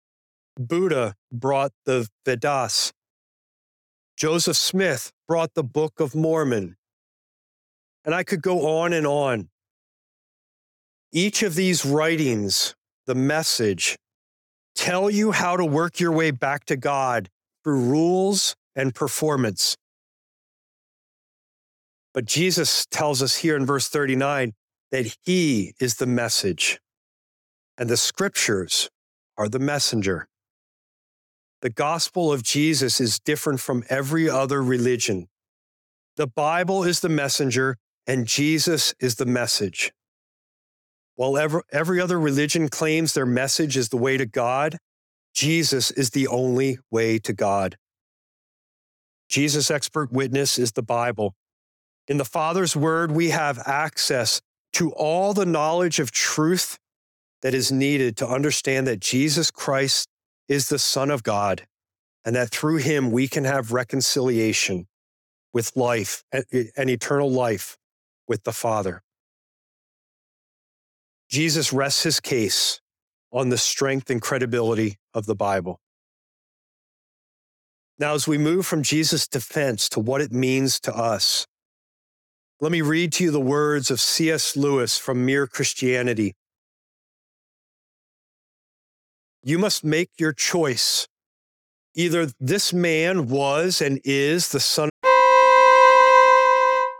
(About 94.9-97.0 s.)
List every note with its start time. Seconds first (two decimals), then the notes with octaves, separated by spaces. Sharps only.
95.04 C5 B5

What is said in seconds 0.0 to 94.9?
Buddha brought the Vedas. Joseph Smith brought the Book of Mormon. And I could go on and on. Each of these writings, the message, tell you how to work your way back to God through rules and performance. But Jesus tells us here in verse 39 that he is the message and the scriptures are the messenger. The gospel of Jesus is different from every other religion. The Bible is the messenger and Jesus is the message. While every, other religion claims their message is the way to God, Jesus is the only way to God. Jesus' expert witness is the Bible. In the Father's Word, we have access to all the knowledge of truth that is needed to understand that Jesus Christ is the Son of God and that through him we can have reconciliation with life and eternal life with the Father. Jesus rests his case on the strength and credibility of the Bible. Now, as we move from Jesus' defense to what it means to us, let me read to you the words of C.S. Lewis from Mere Christianity. You must make your choice. Either this man was and is the Son